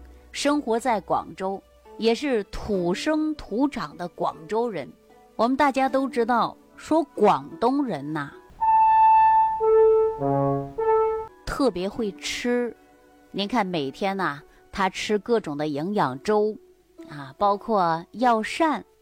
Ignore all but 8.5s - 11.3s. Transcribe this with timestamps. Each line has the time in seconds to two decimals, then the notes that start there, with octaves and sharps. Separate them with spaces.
8.62 A5
9.61 A4
10.20 C#3
10.79 A4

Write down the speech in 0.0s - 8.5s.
生活在广州，也是土生土长的广州人。我们大家都知道，说广东人呐